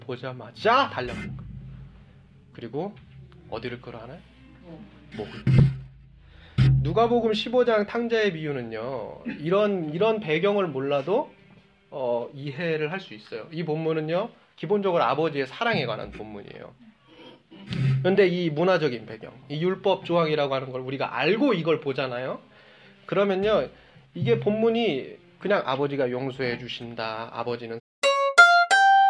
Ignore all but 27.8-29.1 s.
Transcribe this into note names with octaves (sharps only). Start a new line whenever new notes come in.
C#5
F5
G5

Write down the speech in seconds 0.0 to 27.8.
보자마자 달려가는 거예요. 그리고 어디를 끌어안아요? 목을. 누가복음 15장 탕자의 비유는요. 이런 이런 배경을 몰라도 어, 이해를 할수 있어요. 이 본문은요. 기본적으로 아버지의 사랑에 관한 본문이에요. 그런데 이 문화적인 배경, 이 율법 조항이라고 하는 걸 우리가 알고 이걸 보잖아요. 그러면요. 이게 본문이 그냥 아버지가 용서해 주신다. 아버지는